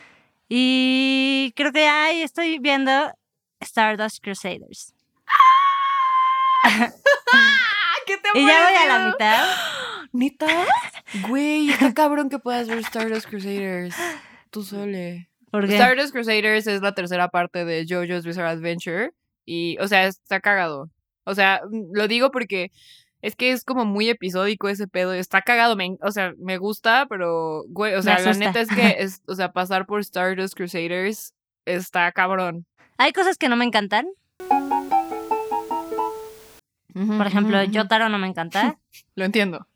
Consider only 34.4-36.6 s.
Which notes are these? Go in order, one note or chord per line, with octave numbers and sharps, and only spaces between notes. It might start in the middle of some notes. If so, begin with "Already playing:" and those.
Already playing: F#4
C#4 F#5 G#5
F#4 G#5 A#5
E4 G5 A5
A4 F#5 G#5
A4 G5 A5
E4 G#5 A#5
E4 G#5 A#5
A4
A5 B5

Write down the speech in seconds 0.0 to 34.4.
Y creo que ahí estoy viendo Stardust Crusaders. ¿Qué te Y ya voy a la mitad. ¿Neta? Güey, está cabrón que puedas ver Stardust Crusaders. Tú sole. Porque Stardust Crusaders es la tercera parte de JoJo's Bizarre Adventure. Y, o sea, está cagado. O sea, mm, lo digo porque es que es como muy episódico ese pedo. Está cagado. Me, o sea, me gusta, pero, güey, o sea, la neta es que, es, o sea, pasar por Stardust Crusaders está cabrón. hay cosas que no me encantan.